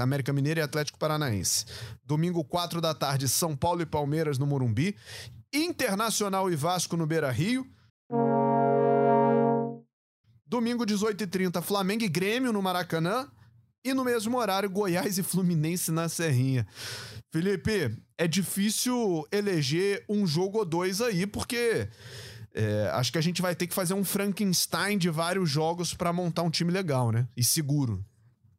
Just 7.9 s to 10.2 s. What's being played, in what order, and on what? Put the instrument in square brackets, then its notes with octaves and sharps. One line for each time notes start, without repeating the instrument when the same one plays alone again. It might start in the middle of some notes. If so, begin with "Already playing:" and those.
[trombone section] C#3 A#3